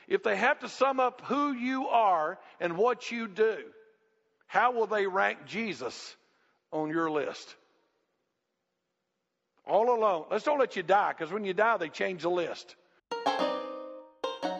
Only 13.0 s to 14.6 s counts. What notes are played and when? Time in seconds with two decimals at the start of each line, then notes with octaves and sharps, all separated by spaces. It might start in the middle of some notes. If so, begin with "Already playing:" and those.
13.11 A#4
13.26 G#4 A4 C5 G5 G#5
13.39 C4 D#4 B4 D5
14.24 A#4 C5
14.43 F#3 D#4 F#5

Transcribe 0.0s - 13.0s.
If they have to sum up who you are and what you do, how will they rank Jesus on your list? All alone. Let's don't let you die because when you die, they change the list.